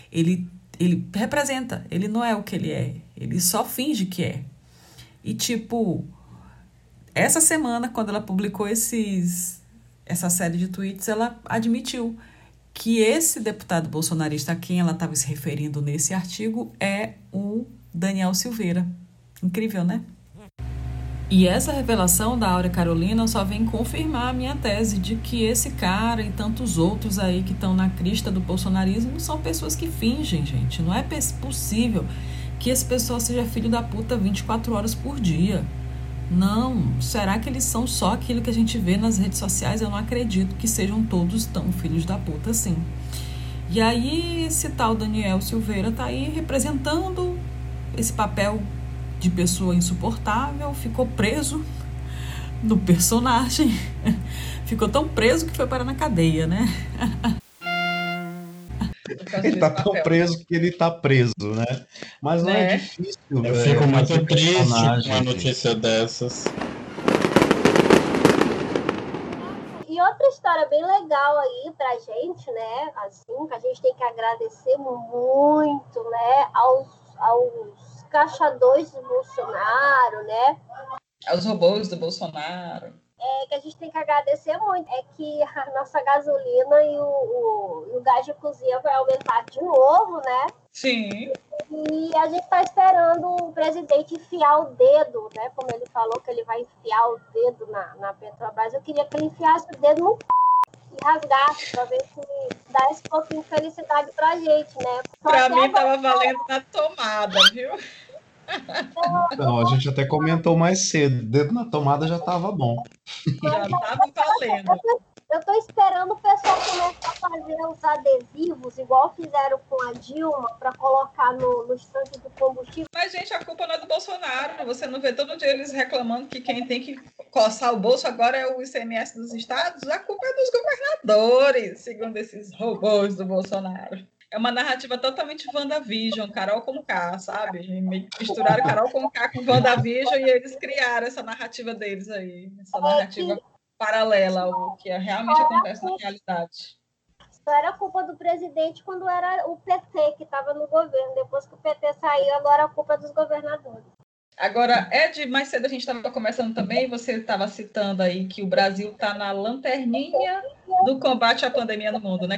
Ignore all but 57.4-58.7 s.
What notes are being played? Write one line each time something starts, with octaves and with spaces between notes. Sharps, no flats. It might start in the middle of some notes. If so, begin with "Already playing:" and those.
F3 F5